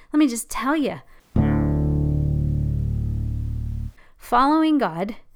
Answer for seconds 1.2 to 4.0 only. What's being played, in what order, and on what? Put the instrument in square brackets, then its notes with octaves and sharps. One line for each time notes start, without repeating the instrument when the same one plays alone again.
[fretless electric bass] D1 D2 A2 D3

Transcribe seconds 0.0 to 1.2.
let me just tell you,